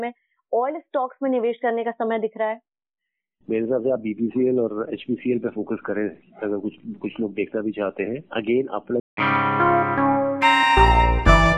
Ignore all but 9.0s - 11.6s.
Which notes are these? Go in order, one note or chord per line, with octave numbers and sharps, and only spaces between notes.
G#2 C#3 G3
F4
C#4
C4 A#5
A#1 G4
G1 E3 D5 E5